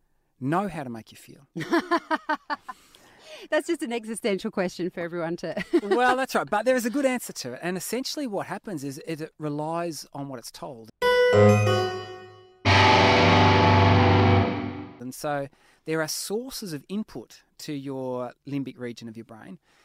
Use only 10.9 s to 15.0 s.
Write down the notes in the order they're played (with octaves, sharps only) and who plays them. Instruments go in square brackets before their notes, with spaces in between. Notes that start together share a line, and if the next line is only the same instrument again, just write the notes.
[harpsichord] B4
G#2
D#6
F#4
[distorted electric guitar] G2 B2